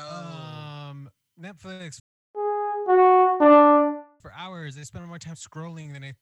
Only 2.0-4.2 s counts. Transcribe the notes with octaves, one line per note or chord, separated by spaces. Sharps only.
G#4
F#4
D4